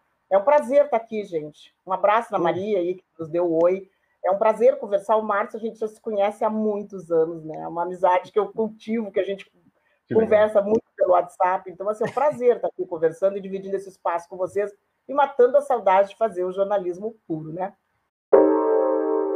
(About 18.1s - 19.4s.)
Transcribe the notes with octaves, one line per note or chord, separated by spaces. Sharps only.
D#4 G4 A4 C5 C#5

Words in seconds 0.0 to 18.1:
É um prazer estar aqui, gente. Um abraço na Maria aí, que nos deu oi. É um prazer conversar. O Márcio, a gente já se conhece há muitos anos, né? É uma amizade que eu cultivo, que a gente que conversa legal. muito pelo WhatsApp. Então, assim, é um prazer estar aqui conversando e dividindo esse espaço com vocês e matando a saudade de fazer o jornalismo puro, né?